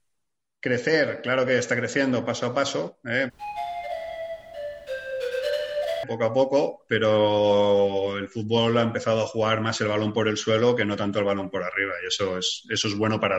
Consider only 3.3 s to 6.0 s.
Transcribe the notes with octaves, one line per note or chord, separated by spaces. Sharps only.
G#5
F5
D5
E5
D5
C5
B4
C5
D5
D5
F5
E5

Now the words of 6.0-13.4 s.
poco a poco, pero el fútbol ha empezado a jugar más el balón por el suelo que no tanto el balón por arriba, y eso es, eso es bueno para